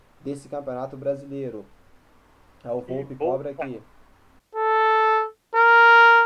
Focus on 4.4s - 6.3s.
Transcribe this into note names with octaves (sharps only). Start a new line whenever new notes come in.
A4
A#4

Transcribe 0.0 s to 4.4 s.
desse campeonato brasileiro. É o Volpe cobra aqui.